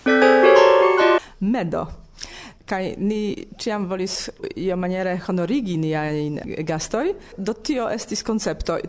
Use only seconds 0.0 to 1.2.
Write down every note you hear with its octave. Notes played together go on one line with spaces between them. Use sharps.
C4 A4 D5 G6 B6
G#4 A4 C5 G#5 G#6
F#4 G4 A4 A#4 C5 C#5
D5 A5 A#5 C6 C#6
F#4 G4 C#7
F4 D5 D#5 A5 C6 F#6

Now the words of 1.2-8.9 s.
medo. Kaj ni ĉiam volis iomaniere honorigi niajn gastoj, do tio estis koncepto.